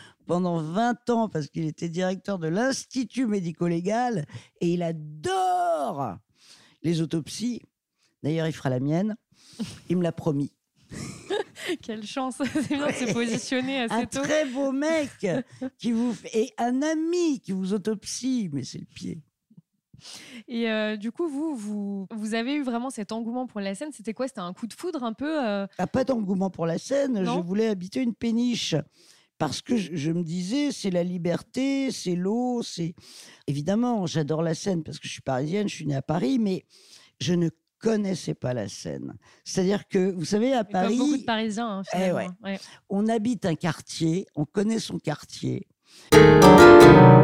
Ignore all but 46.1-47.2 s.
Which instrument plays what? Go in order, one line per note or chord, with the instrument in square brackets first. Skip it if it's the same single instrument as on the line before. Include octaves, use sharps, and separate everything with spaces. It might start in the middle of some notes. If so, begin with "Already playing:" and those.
[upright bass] D#1 A1 [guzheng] D#3 G#3 A3
[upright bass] C#2 G2 [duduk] F#3 [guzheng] D4 E4 G4
[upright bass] E1 F2 [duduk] F4 [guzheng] A#4 B4 A5
[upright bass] D1 C2 [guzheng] D#3 G3 B3
[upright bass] C3 C#4 [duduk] F#3